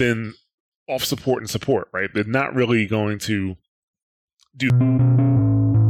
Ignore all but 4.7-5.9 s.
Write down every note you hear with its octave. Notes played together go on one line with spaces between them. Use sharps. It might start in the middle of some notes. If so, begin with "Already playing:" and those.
Already playing: B2
C4
B2 C#4
C#4
A2
A2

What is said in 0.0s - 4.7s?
then off support and support, right? They're not really going to do